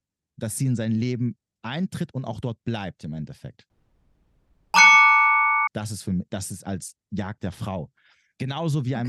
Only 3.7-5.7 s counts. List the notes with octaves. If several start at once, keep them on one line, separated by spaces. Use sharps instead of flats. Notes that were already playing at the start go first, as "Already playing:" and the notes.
A5 A#5 D6 F#6 C#7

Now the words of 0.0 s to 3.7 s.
dass sie in sein Leben eintritt und auch dort bleibt im Endeffekt.